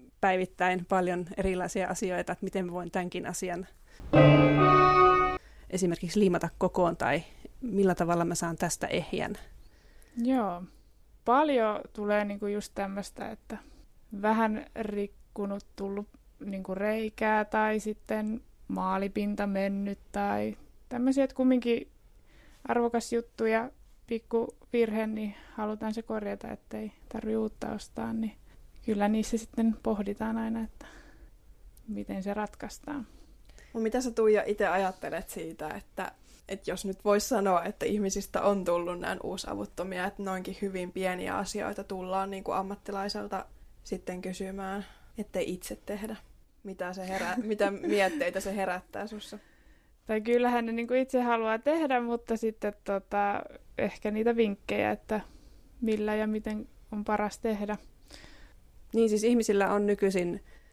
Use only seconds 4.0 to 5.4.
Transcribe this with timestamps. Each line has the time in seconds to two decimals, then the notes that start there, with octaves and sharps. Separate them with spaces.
4.13 B2 D3 C4 D4 D#4 G#4 C5 E5
4.58 F#4 D#6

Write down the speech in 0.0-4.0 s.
päivittäin paljon erilaisia asioita, että miten voin tämänkin asian